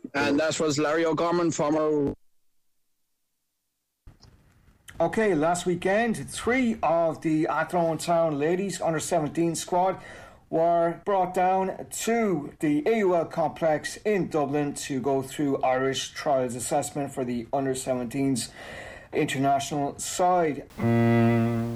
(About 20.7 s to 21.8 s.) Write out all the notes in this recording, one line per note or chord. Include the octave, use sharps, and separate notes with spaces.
A#2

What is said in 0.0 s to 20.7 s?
And that was Larry O'Gorman, former. Okay, last weekend, three of the Athlone Town ladies under 17 squad were brought down to the AUL complex in Dublin to go through Irish trials assessment for the under 17s international side.